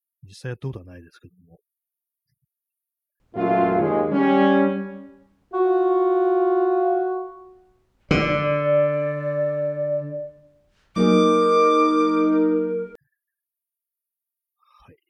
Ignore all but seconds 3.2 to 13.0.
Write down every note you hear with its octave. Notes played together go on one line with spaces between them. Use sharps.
A1 F#2 A#2 F#3 A3 F4
D#2 G#3
G3 C#4
F4 F#4
D3 D5
F#3 A#3 D#4 G#4 A#4 D6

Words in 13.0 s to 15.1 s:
はい。